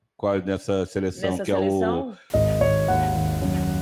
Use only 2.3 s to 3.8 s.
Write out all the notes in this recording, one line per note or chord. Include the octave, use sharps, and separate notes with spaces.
G#1 D#5
G#1 C#5
D#2 F#5
D#2
F#2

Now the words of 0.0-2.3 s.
quase nessa seleção, nessa que é o seleção.